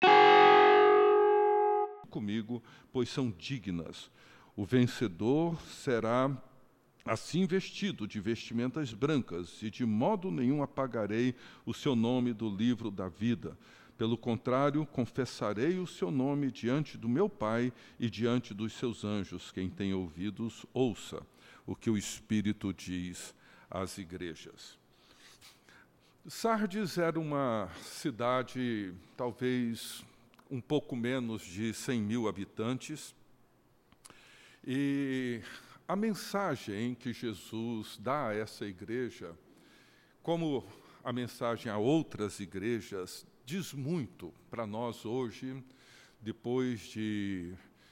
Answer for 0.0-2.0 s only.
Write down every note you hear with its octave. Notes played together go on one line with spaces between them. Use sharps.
F#4 G#4